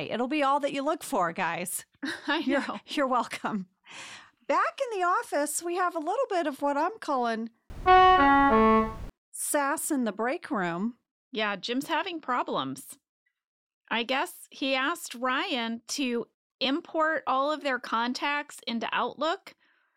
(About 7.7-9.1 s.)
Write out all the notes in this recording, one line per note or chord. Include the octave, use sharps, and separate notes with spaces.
F#4
C#4
A3